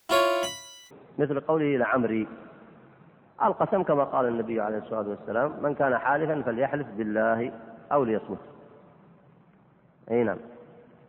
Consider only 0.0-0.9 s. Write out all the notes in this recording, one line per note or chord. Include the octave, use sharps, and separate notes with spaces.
E4 F4 C#5
B5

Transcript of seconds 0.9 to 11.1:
مثل قوله لعمري. القسم كما قال النبي عليه الصلاة والسلام من كان حالفا فليحلف بالله أو ليصمت. أي نعم.